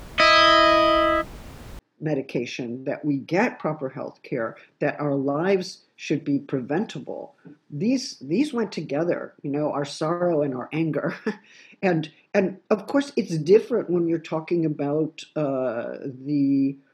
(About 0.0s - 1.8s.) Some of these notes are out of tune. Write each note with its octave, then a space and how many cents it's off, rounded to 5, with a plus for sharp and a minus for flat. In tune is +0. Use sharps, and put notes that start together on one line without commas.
E4 +0 D#5 +0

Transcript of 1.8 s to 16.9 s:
medication, that we get proper health care, that our lives should be preventable. These these went together, you know, our sorrow and our anger, and and of course it's different when you're talking about uh, the